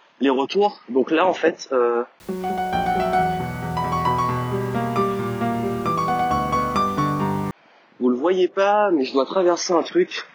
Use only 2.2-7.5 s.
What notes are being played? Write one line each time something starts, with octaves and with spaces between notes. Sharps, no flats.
F#3
F#5
F#3
F#5
A#1 G5
F#5
F#3 E5
E2 F#5
B2
E2
B5
E2
C#6
B2 B5
C#6
B2
G3
A#3
G3 D6
A#2
A#3
G3
E3 D6
C#6
B3 F#5
F#5
D2 C#6
B3 C#6
G2 D6
D3 C#6
G2 A#5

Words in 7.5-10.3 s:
vous le voyez pas, mais je dois traverser un truc.